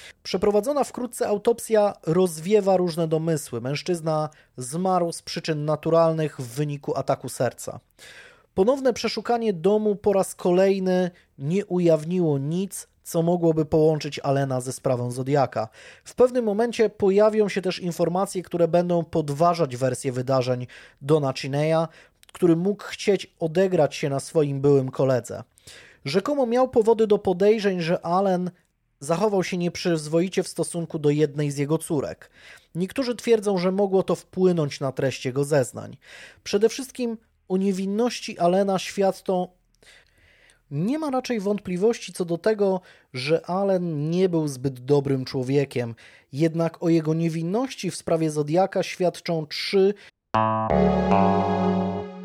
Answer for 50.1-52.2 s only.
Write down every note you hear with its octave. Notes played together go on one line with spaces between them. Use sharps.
A2
D2 F#3 G#4
G2